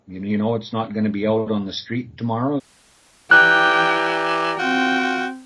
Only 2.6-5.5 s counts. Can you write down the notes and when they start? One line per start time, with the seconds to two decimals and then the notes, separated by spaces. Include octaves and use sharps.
3.31 E3 G4 D5 G5 A#5 F#6
4.59 C4 F4 F#4 G5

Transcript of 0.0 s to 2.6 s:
You, you know, it's not going to be out on the street tomorrow.